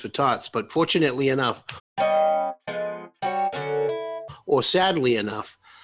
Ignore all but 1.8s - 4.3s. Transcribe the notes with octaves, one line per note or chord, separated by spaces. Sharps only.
G3 B3 C#4 D#5
F3 G#3 B3
G3 F#4 C#5
D3 F#3 C#4 A#4
E4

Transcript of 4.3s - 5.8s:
or sadly enough,